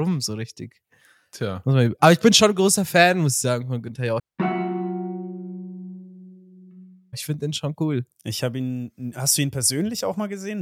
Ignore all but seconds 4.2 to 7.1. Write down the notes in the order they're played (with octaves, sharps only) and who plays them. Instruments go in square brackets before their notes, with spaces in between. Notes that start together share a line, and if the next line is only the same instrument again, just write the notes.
[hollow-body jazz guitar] F#3 F4 E5 F#5